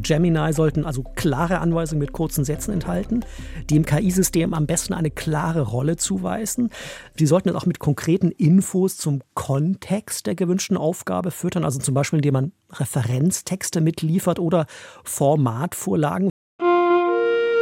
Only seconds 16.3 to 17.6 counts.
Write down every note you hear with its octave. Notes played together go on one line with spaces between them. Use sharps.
F4
A#4